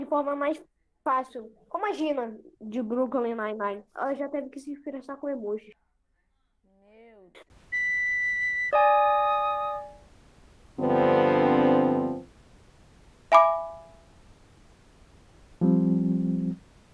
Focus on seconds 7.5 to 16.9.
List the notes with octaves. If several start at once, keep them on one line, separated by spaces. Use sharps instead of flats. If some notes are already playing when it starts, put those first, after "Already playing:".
B6
D5 D#5 G#5 D#6
G2 D3 F3 B3 C4
E5 G#5 B5 D6
F3 G3 C4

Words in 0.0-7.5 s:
de forma mais fácil. Como a Gina de Brooklyn Nine-Nine. Ela já teve que se expressar com emojis. Meu Deus.